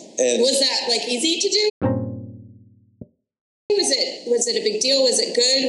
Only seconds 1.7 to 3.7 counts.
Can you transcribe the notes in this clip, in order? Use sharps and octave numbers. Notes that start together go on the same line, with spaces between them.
G2 A#2 C4 C#4 C5 A#5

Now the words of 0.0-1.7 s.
And Was that like easy to do?